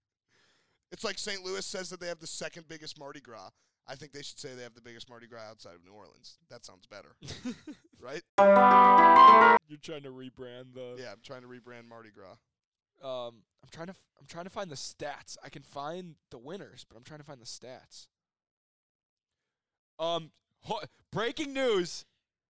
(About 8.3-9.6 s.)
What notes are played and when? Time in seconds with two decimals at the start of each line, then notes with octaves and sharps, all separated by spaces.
8.38 G3
8.56 B3
8.71 G4
8.84 D6
8.98 E4
9.16 C6
9.27 A3
9.41 A#4